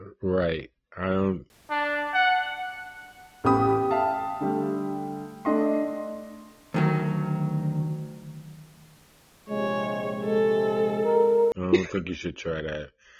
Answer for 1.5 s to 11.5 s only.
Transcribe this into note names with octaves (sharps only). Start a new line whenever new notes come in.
D4
F#5
A1 B3 G4 B5 D#6
G4
E5 F5 A5
D3 G3 A3
A3 D4 D#5 C6
D2 D#3 F#3
A#1 C3 G#3 C#5
G#3 A4
A#4